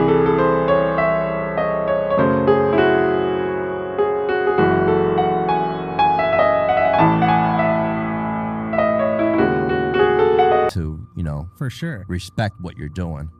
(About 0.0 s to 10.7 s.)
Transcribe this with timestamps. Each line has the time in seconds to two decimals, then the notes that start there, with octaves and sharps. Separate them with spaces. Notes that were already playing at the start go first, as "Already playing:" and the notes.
Already playing: C2 C3 E3 G#4
0.08 A4
0.26 A4
0.38 C5
0.68 C#5
0.98 E5
1.58 D#5
1.88 C#5
2.10 C#5
2.17 F#2 C#3 F#3 A3 C5
2.47 G#4
2.73 E4
2.78 F#4
3.98 G#4
4.29 F#4
4.47 G#4
4.58 F#1 F#2 E3 G#3 F#4
4.88 A4
5.18 F#5
5.49 G#5
5.99 G#5
6.19 E5
6.33 E5
6.39 D#5
6.69 F#5
6.77 E5
6.85 F#5
6.93 G#5
6.98 A1 A2 E3 A5
7.22 F#5
7.28 G#5
7.54 F#5
7.59 E5
8.73 E5
8.78 D#5
8.99 C#5
9.19 E4
9.34 E4
9.38 D#2 C#3 G#3 F#4
9.69 F#4
9.94 F#4
9.99 G#4
10.19 A4
10.39 F#5
10.52 D#5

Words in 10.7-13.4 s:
to you know for sure respect what you're doing.